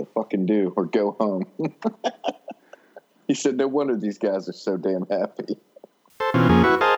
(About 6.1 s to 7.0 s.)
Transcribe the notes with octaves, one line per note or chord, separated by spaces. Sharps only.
A4 C5
B2 E3 C4 C#4 F4
F2 F3 A#3 C#4 G#4
E4 F#4 B4 C#6
G#4 A#4 C5 D#5 F5 A5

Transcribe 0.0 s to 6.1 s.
fucking do or go home." he said, "No wonder these guys are so damn happy."